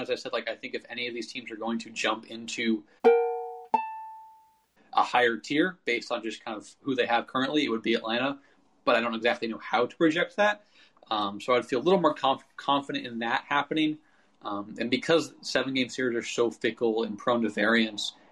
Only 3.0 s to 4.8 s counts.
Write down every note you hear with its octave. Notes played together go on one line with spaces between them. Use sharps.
A#4 F#5 G5 A5
A5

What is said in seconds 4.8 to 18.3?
a higher tier based on just kind of who they have currently, it would be Atlanta. But I don't exactly know how to project that. Um, so I'd feel a little more conf- confident in that happening. Um, and because seven game series are so fickle and prone to variance,